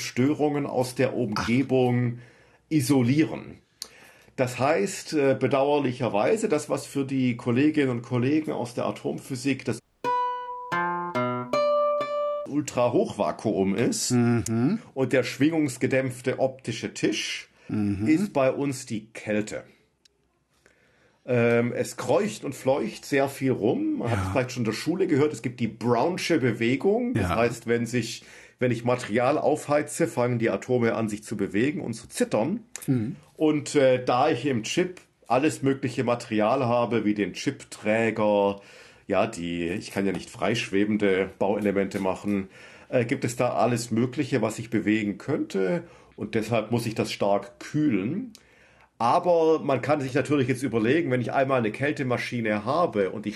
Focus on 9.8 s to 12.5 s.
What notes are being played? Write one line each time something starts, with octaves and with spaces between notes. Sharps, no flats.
B4
F3
B2
D5
D5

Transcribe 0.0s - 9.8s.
Störungen aus der Umgebung Ach. isolieren. Das heißt, äh, bedauerlicherweise, das, was für die Kolleginnen und Kollegen aus der Atomphysik das